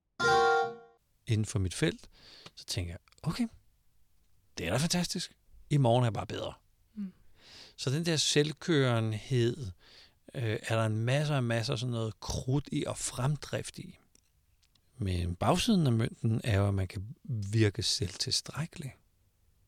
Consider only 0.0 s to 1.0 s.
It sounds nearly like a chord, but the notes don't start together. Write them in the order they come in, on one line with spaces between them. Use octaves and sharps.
F4 A#4 G5 F#4